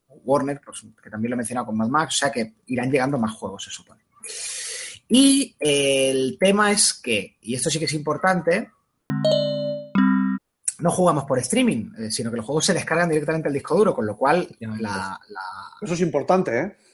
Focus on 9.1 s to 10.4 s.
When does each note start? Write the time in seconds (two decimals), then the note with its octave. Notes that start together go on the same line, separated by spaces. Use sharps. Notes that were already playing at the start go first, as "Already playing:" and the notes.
Already playing: D3 G#3 C4
9.25 D#5
9.32 D5
9.95 G3 C4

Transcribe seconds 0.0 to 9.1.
Warner, pues, que también lo he mencionado con Mad Max, o sea que irán llegando más juegos, se supone. Y el tema es que, y esto sí que es importante,